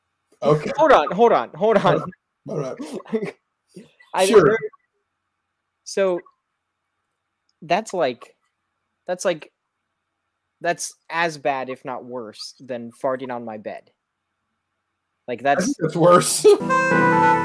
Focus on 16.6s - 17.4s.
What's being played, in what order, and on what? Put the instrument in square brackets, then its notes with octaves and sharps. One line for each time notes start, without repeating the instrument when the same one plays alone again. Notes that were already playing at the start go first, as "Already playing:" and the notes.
Already playing: [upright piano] E3 G3 B3
[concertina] C5
[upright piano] E3 G3 B3 [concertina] B4
[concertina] A4
B4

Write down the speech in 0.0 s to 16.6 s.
Okay. Hold on. Hold on. Hold on. All right. All right. I sure. Heard, so that's like that's like that's as bad, if not worse, than farting on my bed. Like that's that's worse.